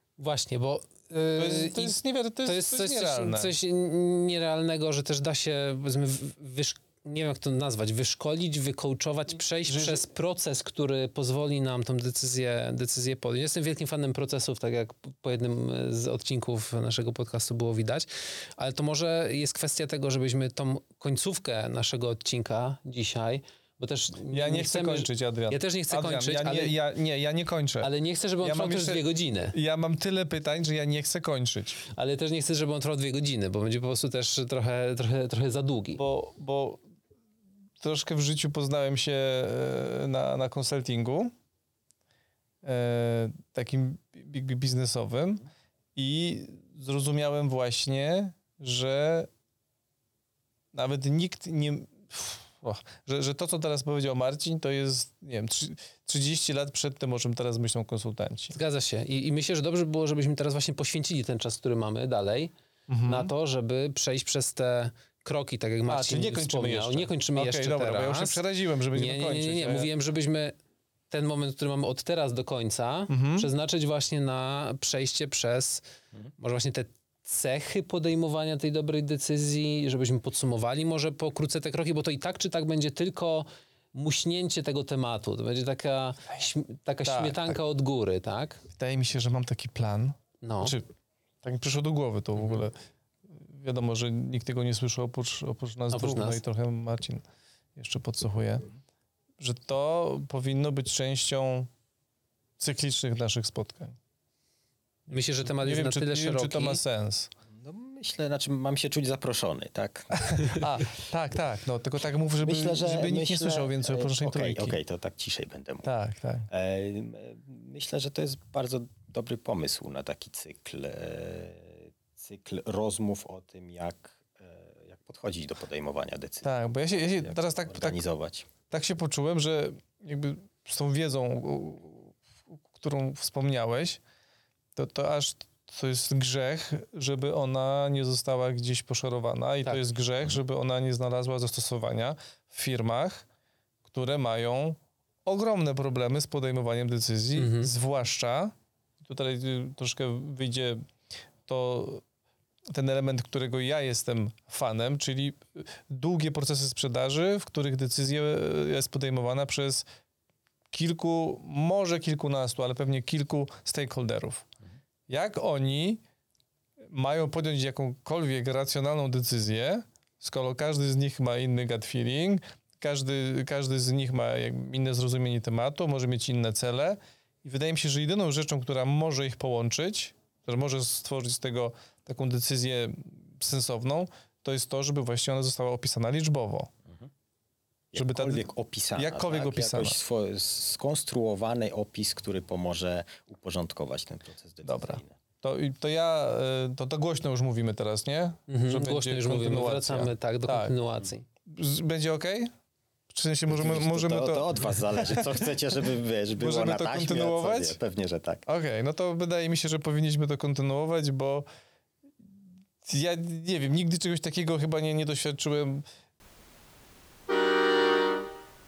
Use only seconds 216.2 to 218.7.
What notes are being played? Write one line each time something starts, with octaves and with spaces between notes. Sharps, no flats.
G3 D4 D#4 F#4 G4 A#4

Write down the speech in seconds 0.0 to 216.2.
Właśnie, bo To jest, to jest, niewiar- to jest, to jest coś, nierealne. coś, coś nierealnego, że też da się, powiedzmy, wysz, nie wiem jak to nazwać, wyszkolić, wykołczować, przejść przez proces, który pozwoli nam tą decyzję, decyzję podjąć. Jestem wielkim fanem procesów, tak jak po jednym z odcinków naszego podcastu było widać, ale to może jest kwestia tego, żebyśmy tą końcówkę naszego odcinka dzisiaj, bo też Ja nie chcę chcemy- kończyć, Adrian. Ja też nie chcę Adrian, kończyć, ja nie, ale, ja, nie, ja nie kończę. ale nie chcę, żeby on Ja trwał też jeszcze- dwie godziny. Ja mam tyle pytań, że ja nie chcę kończyć. Ale też nie chcę, żeby on trwał dwie godziny, bo będzie po prostu też trochę, trochę, trochę za długi. Bo, bo troszkę w życiu poznałem się e, na, na konsultingu e, takim biznesowym i zrozumiałem właśnie, że nawet nikt nie... O, że, że to, co teraz powiedział Marcin, to jest, nie wiem, trzy- 30 lat przed tym, o czym teraz myślą konsultanci. Zgadza się. I, I myślę, że dobrze by było, żebyśmy teraz właśnie poświęcili ten czas, który mamy dalej, na to, żeby przejść przez te kroki, tak jak Mhm. A, Marcin czy nie kończymy jeszcze? Nie kończymy Okej, jeszcze dobra, teraz. bo ja już się przeraziłem, że będziemy nie, nie, nie, nie, nie. a ja- Mówiłem, żebyśmy ten moment, który mamy od teraz do końca, Mhm. przeznaczyć właśnie na przejście przez może właśnie te cechy podejmowania tej dobrej decyzji, żebyśmy podsumowali może pokrótce te kroki, bo to i tak czy tak będzie tylko muśnięcie tego tematu. To będzie taka, taka Tak, śmietanka tak. od góry, tak? Wydaje mi się, że mam taki plan. No. Znaczy, tak mi przyszło do głowy to w ogóle. Wiadomo, że nikt tego nie słyszy oprócz, oprócz nas Oprócz dwóch, no nas. i trochę Marcin jeszcze podsłuchuje, że to powinno być częścią cyklicznych naszych spotkań. Myślę, że temat Nie jest wiem, na czy, tyle nie wiem, szeroki. czy to ma sens. No myślę, znaczy mam się czuć zaproszony, tak? A, tak, tak, no tylko tak mów, żeby, żeby nikt nie słyszał więcej o poruszeniu Okej, trójki. okej, to tak ciszej będę mówił. Tak, tak. E, m, Myślę, że to jest bardzo dobry pomysł na taki cykl, e, cykl rozmów o tym, jak, e, jak podchodzić do podejmowania decyzji. Tak, bo ja się, ja się teraz tak, tak, organizować. tak się poczułem, że jakby z tą wiedzą, którą wspomniałeś, to, to aż to jest grzech, żeby ona nie została gdzieś poszorowana i Tak. to jest grzech, żeby ona nie znalazła zastosowania w firmach, które mają ogromne problemy z podejmowaniem decyzji, Mhm. zwłaszcza, tutaj y, troszkę wyjdzie to ten element, którego ja jestem fanem, czyli długie procesy sprzedaży, w których decyzja jest podejmowana przez kilku, może kilkunastu, ale pewnie kilku stakeholderów. Jak oni mają podjąć jakąkolwiek racjonalną decyzję, skoro każdy z nich ma inny gut feeling, każdy, każdy z nich ma inne zrozumienie tematu, może mieć inne cele i wydaje mi się, że jedyną rzeczą, która może ich połączyć, która może stworzyć z tego taką decyzję sensowną, to jest to, żeby właśnie ona została opisana liczbowo. Żeby ta- jakkolwiek opisana. jakkolwiek tak? opisana. Jakoś swo- skonstruowany opis, który pomoże uporządkować ten proces decyzyjny. Dobra. To, to ja, y, to, to głośno już mówimy teraz, nie? Mhm, Że głośno już mówimy, wracamy tak do Tak. kontynuacji. Będzie ok? W sensie możemy, to, możemy to, to... to od was zależy, co chcecie, żeby wiesz, było Możemy na to taśmie, kontynuować? nie. Pewnie, że tak. Okej, no to wydaje mi się, że powinniśmy to kontynuować, bo ja nie wiem, nigdy czegoś takiego chyba nie, nie doświadczyłem,